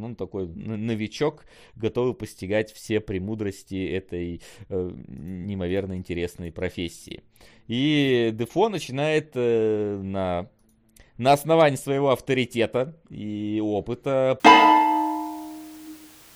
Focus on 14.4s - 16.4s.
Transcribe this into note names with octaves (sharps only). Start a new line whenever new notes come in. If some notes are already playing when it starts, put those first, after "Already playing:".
D#4 F5 A5 B5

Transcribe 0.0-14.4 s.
он такой новичок, готовый постигать все премудрости этой э, неимоверно интересной профессии. И Дефо начинает э, на на основании своего авторитета и опыта